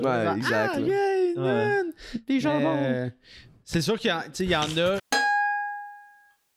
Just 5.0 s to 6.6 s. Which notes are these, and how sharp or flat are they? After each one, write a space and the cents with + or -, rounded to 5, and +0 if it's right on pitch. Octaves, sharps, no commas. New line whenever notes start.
G#5 -20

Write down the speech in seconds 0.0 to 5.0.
Ouais, exact, Ah. Man! Des jambons. euh, c'est sûr qu'il y, en- tu sais, il y en a.